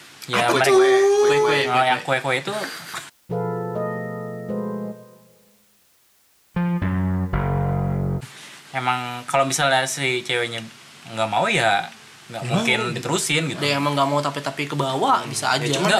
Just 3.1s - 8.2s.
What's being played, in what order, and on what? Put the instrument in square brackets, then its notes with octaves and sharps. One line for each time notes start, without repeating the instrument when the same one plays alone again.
[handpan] B2 F3 G#4 A4 B4 F5
A3 A4 D#5
G#3 F#4 B4 C5
[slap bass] F3
F#2
F#1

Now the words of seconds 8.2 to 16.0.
emang kalau misalnya si ceweknya nggak mau ya nggak mungkin diterusin gitu dia emang nggak mau tapi-tapi ke bawah bisa aja cuman Enggak,